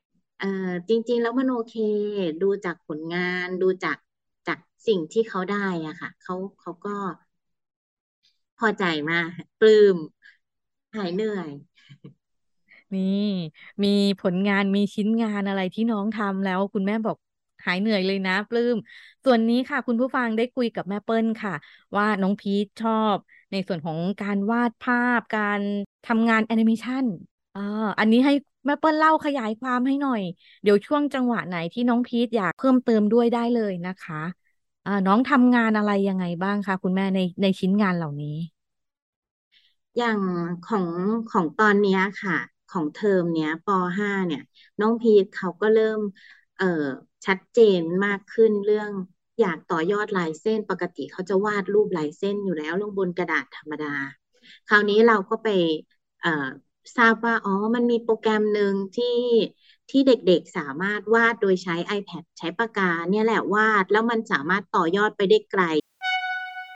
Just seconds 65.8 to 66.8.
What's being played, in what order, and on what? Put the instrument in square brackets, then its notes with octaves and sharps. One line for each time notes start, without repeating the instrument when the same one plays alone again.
[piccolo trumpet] F#5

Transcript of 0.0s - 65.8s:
เอ่อจริง ๆ แล้วมันโอเคดูจากผลงานดูจากจากสิ่งที่เขาได้อะค่ะเขาเขาก็พอใจมากปลื้มหายเหนื่อยนี่มีผลงานมีชิ้นงานอะไรที่น้องทำแล้ว คุณแม่บอกหายเหนื่อยเลยนะปลื้มส่วนนี้ค่ะ คุณผู้ฟังได้คุยกับแม่เปิ้ลค่ะว่าน้องพีชชอบในส่วนของการวาดภาพ การทำงานแอนิเมชันอ่าอันนี้ให้แม่เปิ้ลเล่าขยายความให้หน่อยเดี๋ยวช่วงจังหวะไหนที่น้องพีชอยากเพิ่มเติมด้วยได้เลยนะคะอ่าน้องทำงานอะไรยังไงบ้างคะคุณแม่ในในชิ้นงานเหล่านี้อย่างของของตอนเนี้ยค่ะของเทอมเนี้ยป .5 เนี่ย น้องพีทเขาก็เริ่มเอ่อชัดเจนมากขึ้นเรื่องอยากต่อยอดลายเส้นปกติเขาจะวาดรูปลายเส้นอยู่แล้วลงบนกระดาษธรรมดาคราวนี้เราก็ไปเอ่อทราบว่าอ๋อมันมีโปรแกรมหนึ่งที่ ที่เด็กๆสามารถวาดโดยใช้ iPad ใช้ปากกา เนี่ยแหละวาดแล้วมันสามารถต่อยอดไปได้ไกล